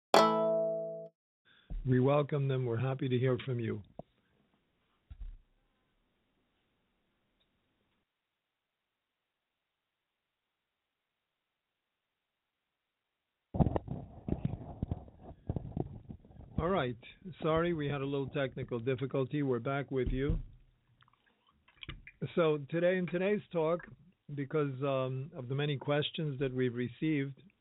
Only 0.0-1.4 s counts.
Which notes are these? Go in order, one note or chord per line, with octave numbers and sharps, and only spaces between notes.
E3 A3 E4